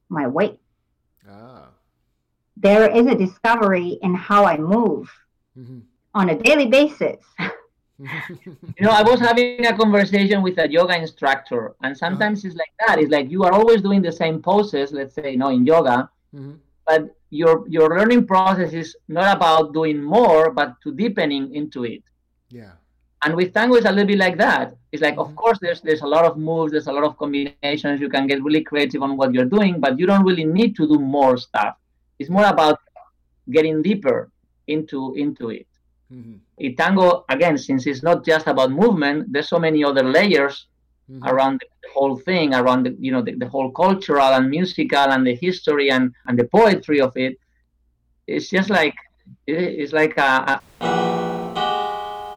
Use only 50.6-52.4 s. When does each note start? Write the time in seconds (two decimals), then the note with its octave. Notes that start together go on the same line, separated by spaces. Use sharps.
50.81 A#1 E3 G3 F#4 E5
51.56 G#3 F#4 G4